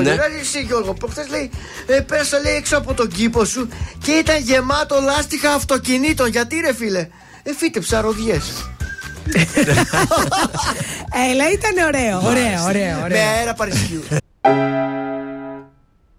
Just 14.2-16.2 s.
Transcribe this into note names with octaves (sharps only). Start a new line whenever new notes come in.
C#3 E5 G5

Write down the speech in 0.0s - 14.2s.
Ναι. ναι. Εσύ Γιώργο, προχθέ λέει ε, πέρασα λέει έξω από τον κήπο σου και ήταν γεμάτο λάστιχα αυτοκινήτων. Γιατί ρε φίλε, ε φύτεψα ροδιές Έλα, ήταν ωραίο. Ωραίο, ωραίο. Με ωραίο. αέρα Παρισιού.